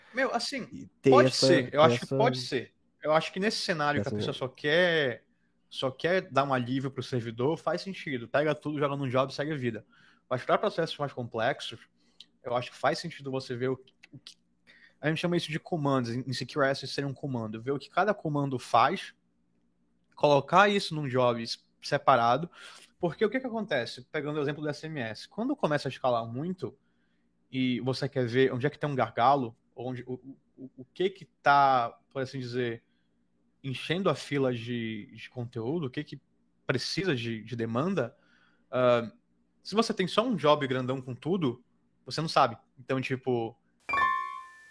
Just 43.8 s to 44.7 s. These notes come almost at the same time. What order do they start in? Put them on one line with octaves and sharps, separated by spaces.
D7 C#6 A6 C6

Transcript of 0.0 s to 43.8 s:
Meu, assim, pode essa, ser. Eu essa... acho que pode ser. Eu acho que nesse cenário essa... que a pessoa só quer só quer dar um alívio para o servidor, faz sentido. Pega tudo, joga num job e segue a vida. Mas para processos mais complexos, eu acho que faz sentido você ver o que a gente chama isso de comandos, em Secure Access ser um comando, ver o que cada comando faz, colocar isso num job separado, porque o que, que acontece? Pegando o exemplo do SMS, quando começa a escalar muito e você quer ver onde é que tem um gargalo, onde o, o, o que que tá, por assim dizer, enchendo a fila de, de conteúdo, o que que precisa de, de demanda, uh, se você tem só um job grandão com tudo, você não sabe. Então, tipo,